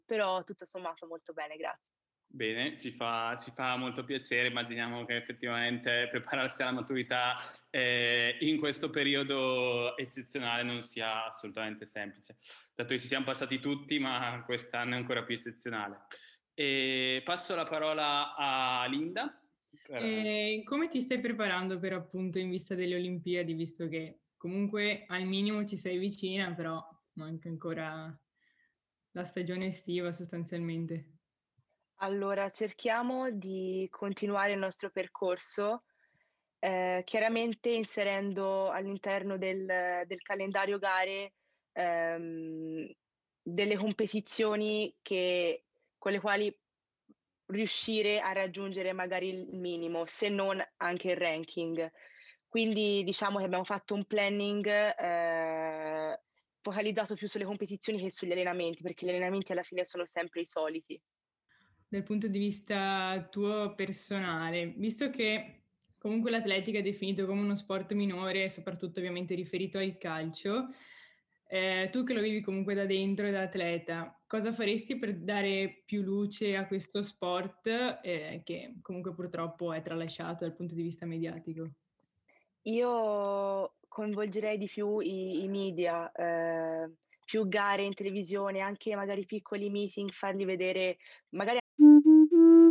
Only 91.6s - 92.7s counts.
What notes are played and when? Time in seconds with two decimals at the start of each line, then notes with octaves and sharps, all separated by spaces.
91.79 D4
92.05 D#4
92.31 F4
92.36 E4